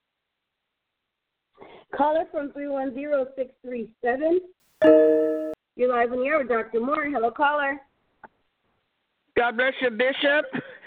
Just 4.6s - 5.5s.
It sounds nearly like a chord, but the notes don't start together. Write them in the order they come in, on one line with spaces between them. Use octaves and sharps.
D#5 D#4 A#4